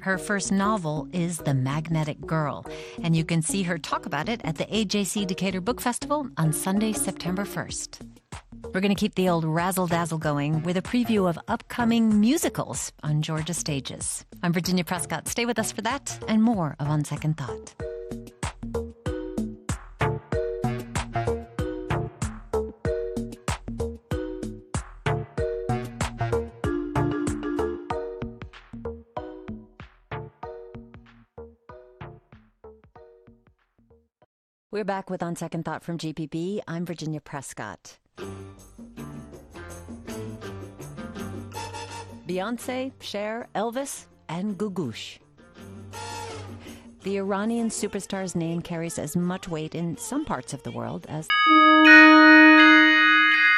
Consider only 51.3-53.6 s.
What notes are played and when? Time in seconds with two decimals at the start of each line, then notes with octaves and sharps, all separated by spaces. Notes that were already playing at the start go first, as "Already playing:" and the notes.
Already playing: D#6 G#6 C#7 F#7
51.48 D#4
51.85 F#6 A#6 D#7 F#7
52.58 G#6 C7 F#7
53.32 G#6 C7 D#7 F#7